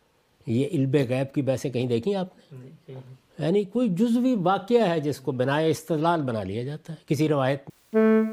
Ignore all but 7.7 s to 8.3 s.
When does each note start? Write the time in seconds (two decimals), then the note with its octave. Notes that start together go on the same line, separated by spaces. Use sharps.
7.94 A3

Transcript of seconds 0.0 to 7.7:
یہ علب غیب کی بحثیں کہیں دیکھیں آپ نے؟ یعنی کوئی جزوی واقعہ ہے جس کو بنائے استدلال بنا لیا جاتا ہے کسی روایت